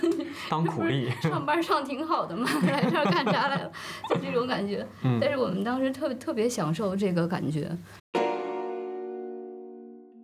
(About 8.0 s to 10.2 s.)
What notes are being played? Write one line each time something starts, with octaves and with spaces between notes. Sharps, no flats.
A#3 D4 F4 F#4 A#4